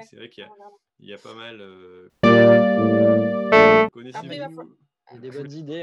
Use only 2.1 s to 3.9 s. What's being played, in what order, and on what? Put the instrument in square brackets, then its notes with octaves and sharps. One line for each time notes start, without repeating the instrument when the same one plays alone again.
[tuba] A#2 [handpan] G3 A#3 [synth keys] D5
[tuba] A2
[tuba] A#1 [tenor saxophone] A3